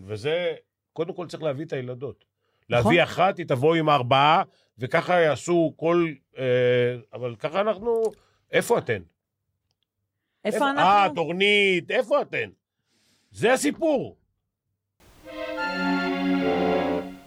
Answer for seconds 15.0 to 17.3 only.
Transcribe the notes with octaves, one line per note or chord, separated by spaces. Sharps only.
D#4 C5 E5
F#3 C#4 F5 A5 F6
F2 D3